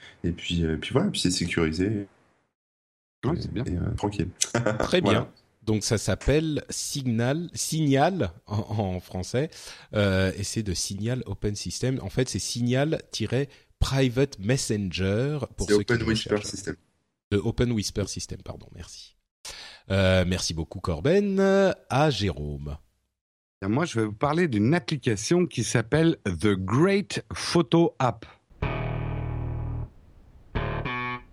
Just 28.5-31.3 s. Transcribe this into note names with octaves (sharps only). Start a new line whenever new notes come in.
D#1 C#3
D1 G#2
B2